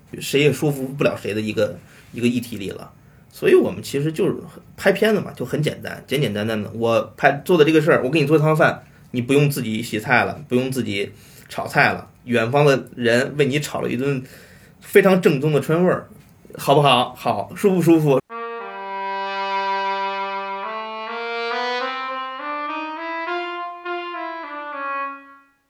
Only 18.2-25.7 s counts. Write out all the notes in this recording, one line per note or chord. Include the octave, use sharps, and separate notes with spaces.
A#3
G3
A3
A#3
B3
C4
C4
D4
D#4
E4
F4
F4
E4
D4
C#4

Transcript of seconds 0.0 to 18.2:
谁也说服不了谁的一个一个议题里了。所以我们其实就是拍片子嘛，就很简单，简简单单的。我拍做的这个事儿，我给你做一汤饭，你不用自己洗菜了，不用自己炒菜了，远方的人为你炒了一顿非常正宗的川味儿，好不好？好，舒不舒服？